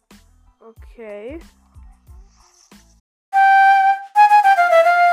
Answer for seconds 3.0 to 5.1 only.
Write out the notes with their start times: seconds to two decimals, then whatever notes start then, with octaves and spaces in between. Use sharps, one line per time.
3.34 G5
4.16 G#5
4.30 G#5
4.44 G5
4.57 F5
4.71 E5
4.84 F5